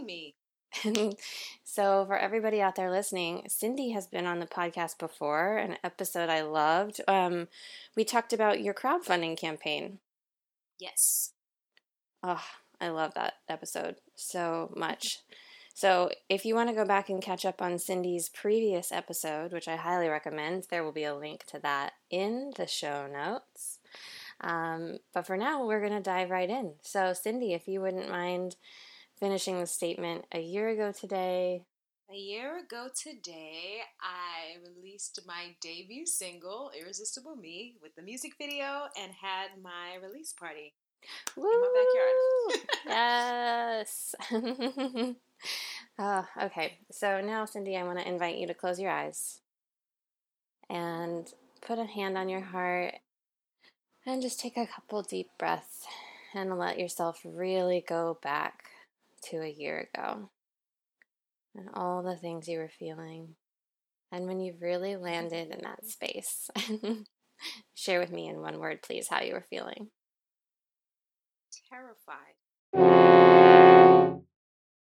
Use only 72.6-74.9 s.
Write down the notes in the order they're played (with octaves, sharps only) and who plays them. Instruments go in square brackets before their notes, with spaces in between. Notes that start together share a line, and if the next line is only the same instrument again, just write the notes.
[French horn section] F2 C#3 F3 F#4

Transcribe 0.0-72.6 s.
me. so, for everybody out there listening, Cindy has been on the podcast before, an episode I loved. Um, we talked about your crowdfunding campaign. Yes. Oh, I love that episode so much. So, if you want to go back and catch up on Cindy's previous episode, which I highly recommend, there will be a link to that in the show notes. Um, but for now, we're going to dive right in. So, Cindy, if you wouldn't mind finishing the statement, a year ago today, a year ago today, I released my debut single, Irresistible Me, with the music video and had my release party Woo! in my backyard. yes. Oh, okay. So now, Cindy, I want to invite you to close your eyes and put a hand on your heart and just take a couple deep breaths and let yourself really go back to a year ago and all the things you were feeling. And when you've really landed in that space, share with me in one word, please, how you were feeling. Terrified.